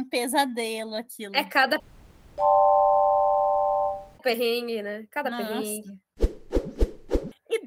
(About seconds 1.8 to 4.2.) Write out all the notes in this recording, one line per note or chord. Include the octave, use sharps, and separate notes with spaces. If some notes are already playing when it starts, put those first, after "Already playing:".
D5 G5 A5 C6